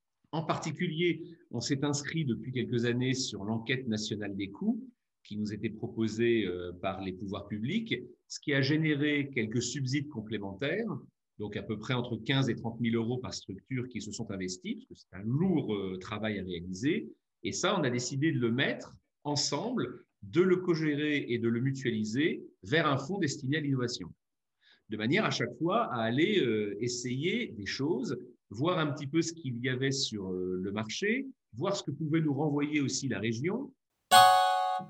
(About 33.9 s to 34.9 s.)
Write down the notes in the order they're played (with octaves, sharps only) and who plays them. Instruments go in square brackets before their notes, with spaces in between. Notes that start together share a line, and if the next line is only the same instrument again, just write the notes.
[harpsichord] C#5 F#5 G#5 C6 C#6 D#6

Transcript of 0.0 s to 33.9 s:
En particulier, on s'est inscrit depuis quelques années sur l'enquête nationale des coûts qui nous était proposée euh, par les pouvoirs publics, ce qui a généré quelques subsides complémentaires, donc à peu près entre 15 et 30 000 euros par structure qui se sont investis, parce que c'est un lourd euh, travail à réaliser. Et ça, on a décidé de le mettre ensemble, de le co-gérer et de le mutualiser vers un fonds destiné à l'innovation. De manière à chaque fois à aller euh, essayer des choses, voir un petit peu ce qu'il y avait sur le marché, voir ce que pouvait nous renvoyer aussi la région,